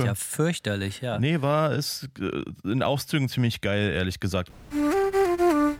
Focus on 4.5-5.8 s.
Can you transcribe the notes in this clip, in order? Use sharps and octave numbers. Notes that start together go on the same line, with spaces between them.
D4
G4
G4
F4
F4
D4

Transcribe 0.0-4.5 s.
ja fürchterlich, ja. Nee, war, ist äh, in Auszügen ziemlich geil, ehrlich gesagt.